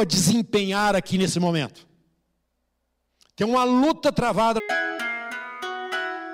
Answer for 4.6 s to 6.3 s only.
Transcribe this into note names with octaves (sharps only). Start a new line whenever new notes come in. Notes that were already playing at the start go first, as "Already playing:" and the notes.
Already playing: G#4
E4 F#5 G#5
A#3
B3
F#4
E4 F#5 G#5